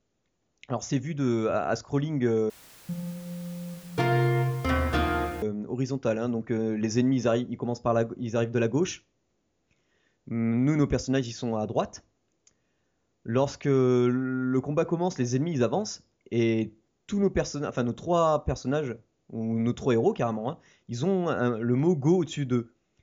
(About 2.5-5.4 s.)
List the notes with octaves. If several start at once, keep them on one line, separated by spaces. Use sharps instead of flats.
F3
C3 A#3 F4 A#4
D#2 B2 C4
D2 F3 A#3 D#4